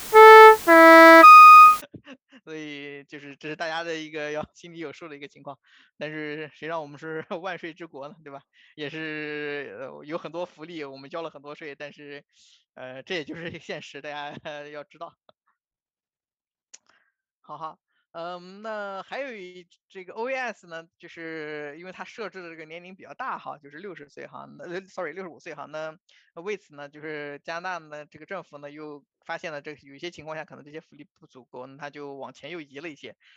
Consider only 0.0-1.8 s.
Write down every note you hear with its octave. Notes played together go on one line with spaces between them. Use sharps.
A4
E4
D#6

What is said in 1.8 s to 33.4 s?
所以就是这是大家的一个要 心里有数的一个情况。但是谁让我们是万税之国呢，对吧？也是有很多福利，我们交了很多税，但是呃这也就是现实，大家要知道。好好。嗯，那还有一这个 OAS 呢，就是因为它设置的这个年龄比较大哈，就是六十岁哈，那 sorry 六十五岁哈，那 为此呢，就是加拿大呢这个政府呢又。发现了这有些情况下可能这些福利不足够，那他就往前又移了一些，